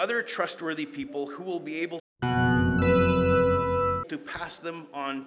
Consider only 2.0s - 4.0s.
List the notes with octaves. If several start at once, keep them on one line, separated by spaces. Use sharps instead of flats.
F#1 F2 B2 F#6
B4 E6